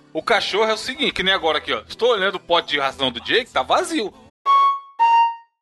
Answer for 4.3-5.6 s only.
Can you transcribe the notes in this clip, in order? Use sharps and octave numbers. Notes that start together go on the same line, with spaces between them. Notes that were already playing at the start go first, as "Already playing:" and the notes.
C#6
A#5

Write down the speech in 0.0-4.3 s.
O cachorro é o seguinte, que nem agora aqui, ó. Estou olhando o pote de ração do Jake, tá vazio.